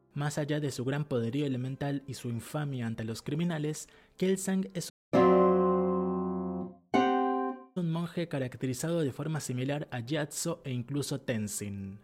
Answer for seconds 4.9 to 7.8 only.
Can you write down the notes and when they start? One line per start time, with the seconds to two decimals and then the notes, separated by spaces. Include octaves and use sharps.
5.13 F2 F#3 C4 D5
6.94 C4 G4 F#5